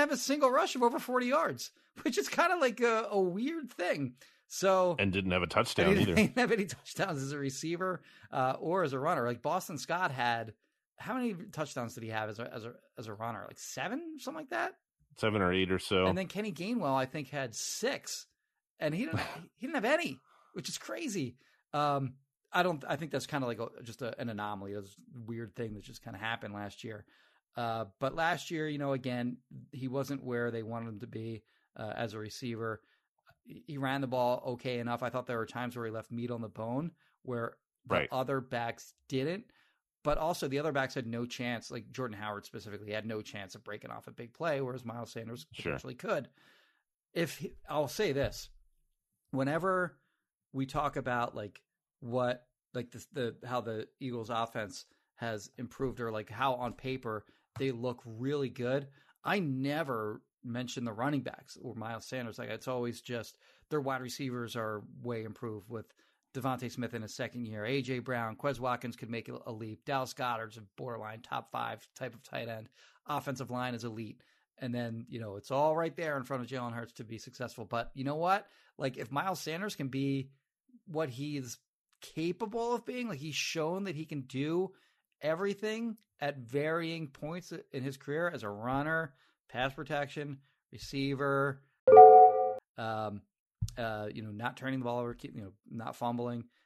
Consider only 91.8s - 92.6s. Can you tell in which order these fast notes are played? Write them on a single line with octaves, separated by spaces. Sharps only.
C5 A4 F#5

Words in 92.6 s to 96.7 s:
um, uh, you know, not turning the ball over, you know, not fumbling.